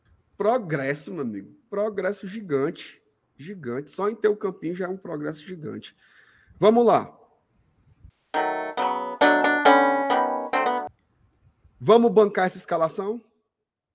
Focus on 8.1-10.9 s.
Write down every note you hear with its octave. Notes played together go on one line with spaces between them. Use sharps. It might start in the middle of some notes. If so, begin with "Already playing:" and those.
D#3 F#3 A3
C#3 F#3 B3
B2 F#3 A3 D4
D4
D3 G3 B3 C#4
D#3 G3 B3
D3 F#3 A3 C4
B3